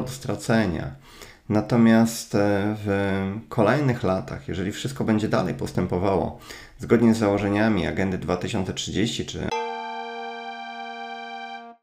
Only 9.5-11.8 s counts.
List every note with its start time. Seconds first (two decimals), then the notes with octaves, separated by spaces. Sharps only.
9.51 A#3 A#4 G5 A5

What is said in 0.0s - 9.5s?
do stracenia. Natomiast e, w kolejnych latach, jeżeli wszystko będzie dalej postępowało zgodnie z założeniami Agendy 2030 czy